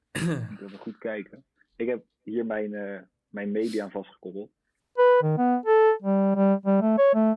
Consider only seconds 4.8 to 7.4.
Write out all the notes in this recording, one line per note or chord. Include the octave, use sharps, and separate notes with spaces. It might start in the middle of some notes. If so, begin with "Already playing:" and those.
B4
D#3
B3
A4
G3
G3
G3
A3
C#5
A3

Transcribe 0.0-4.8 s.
ik even goed kijken. Ik heb hier mijn, eh, mijn media aan vastgekoppeld.